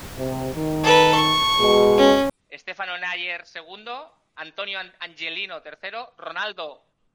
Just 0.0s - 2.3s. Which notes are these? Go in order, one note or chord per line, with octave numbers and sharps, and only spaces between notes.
C3
D#3
A4 B4
C#6
B2 G#3 G#4
C#4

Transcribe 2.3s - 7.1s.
Stefano Nayer segundo, Antonio Angelino tercero, Ronaldo